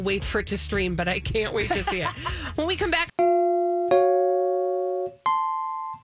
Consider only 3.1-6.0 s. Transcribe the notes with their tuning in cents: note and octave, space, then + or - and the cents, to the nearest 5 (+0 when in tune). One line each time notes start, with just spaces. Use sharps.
F4 +30 F5 -35
F#4 +0 C#5 +0 F5 +0
A5 +0 C6 -5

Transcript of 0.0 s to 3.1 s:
wait for it to stream, but I can't wait to see it. when we come back